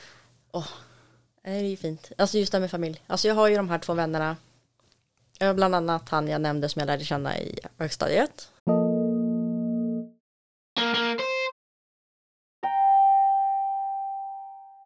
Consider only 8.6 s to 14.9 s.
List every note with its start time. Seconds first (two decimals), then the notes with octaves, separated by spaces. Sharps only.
8.67 F3 A#3 A4 D#5
10.78 A#3
10.94 A#3
11.19 C5
12.63 G5 A#5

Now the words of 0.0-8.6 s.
Åh, det är ju fint. Alltså just det här med familj. Alltså jag har ju de här två vännerna. Har bland annat han jag nämnde som jag lärde känna i högstadiet.